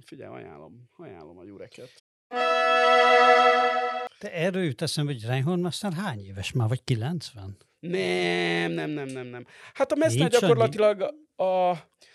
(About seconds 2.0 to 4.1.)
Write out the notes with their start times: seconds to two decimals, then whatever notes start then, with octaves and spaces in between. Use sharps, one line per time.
2.33 B3 E5